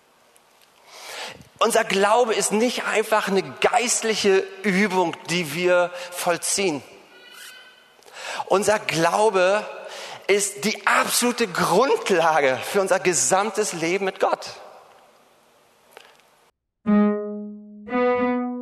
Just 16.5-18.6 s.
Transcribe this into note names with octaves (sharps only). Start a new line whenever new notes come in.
G#3
B3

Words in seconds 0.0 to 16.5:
Unser Glaube ist nicht einfach eine geistliche Übung, die wir vollziehen. Unser Glaube ist die absolute Grundlage für unser gesamtes Leben mit Gott.